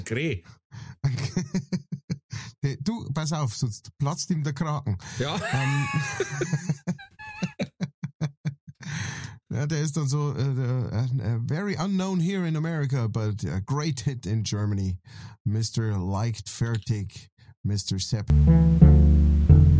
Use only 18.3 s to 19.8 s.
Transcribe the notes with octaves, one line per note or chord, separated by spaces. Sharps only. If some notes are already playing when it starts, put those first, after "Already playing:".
Already playing: D2 D3
E3
D2 D3 F3
E1 E2 D3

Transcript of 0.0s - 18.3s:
Kräh. Du, pass auf, sonst platzt ihm der Kraken. Ja. Ähm, ja, der ist dann so, äh, very unknown here in America, but a great hit in Germany. Mr. Leicht Fertig, Mr. Sepp